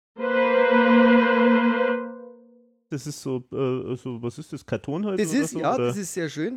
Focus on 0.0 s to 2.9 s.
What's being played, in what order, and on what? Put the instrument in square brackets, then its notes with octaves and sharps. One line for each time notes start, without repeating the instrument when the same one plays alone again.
[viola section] A#3 B4 C5